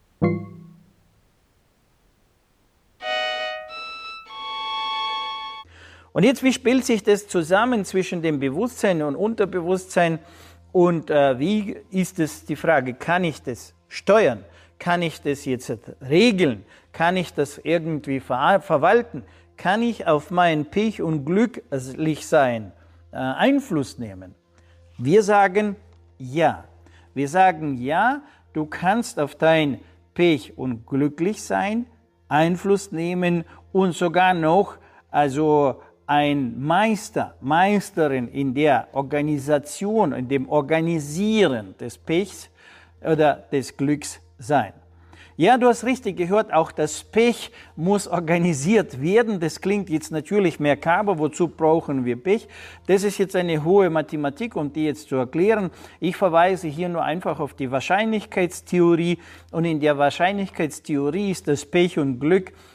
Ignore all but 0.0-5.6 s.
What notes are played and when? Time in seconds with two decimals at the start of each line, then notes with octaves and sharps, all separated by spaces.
0.22 G#2 E3 G3 F4 C#6 C7
3.03 D#5 F#5
3.71 E6
4.32 A5 C#6